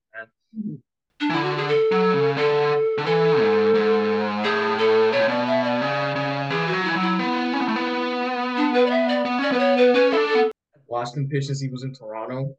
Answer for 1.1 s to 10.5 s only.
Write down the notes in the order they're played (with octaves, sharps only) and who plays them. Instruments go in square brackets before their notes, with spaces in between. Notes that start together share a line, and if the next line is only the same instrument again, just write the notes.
[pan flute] D4
[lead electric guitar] D3 E3 [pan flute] E4
[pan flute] F#4
G#4
A4
[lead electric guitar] F#3
C#3
[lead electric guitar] D3 [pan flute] A4
[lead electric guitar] D3
[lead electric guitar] E3 [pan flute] A4
[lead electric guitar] G#2
G#2
[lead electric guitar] A2 [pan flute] G#4
[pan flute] A4
[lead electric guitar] B2 [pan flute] C#5
[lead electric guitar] A2
[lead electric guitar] B2 [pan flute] D5
[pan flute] E5
D5
[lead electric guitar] C#3
C#3
[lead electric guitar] E3 [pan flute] G#4
[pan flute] F#4
[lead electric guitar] F#3
[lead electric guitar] E3 [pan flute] E4
[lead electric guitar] F#3
[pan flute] E4
[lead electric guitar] B3
C#4
B3
A3
B3
[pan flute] D4
B4
D5
E5
D5
[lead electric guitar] B3
[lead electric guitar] C#4 [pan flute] D5
[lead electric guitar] B3 [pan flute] B4
[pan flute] C#5
B4
[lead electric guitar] C#4 [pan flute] B4
[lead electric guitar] E4 [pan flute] A4
[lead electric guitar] D4
[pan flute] A4
[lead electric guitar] B3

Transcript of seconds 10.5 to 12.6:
Watched pitches. He was in Toronto.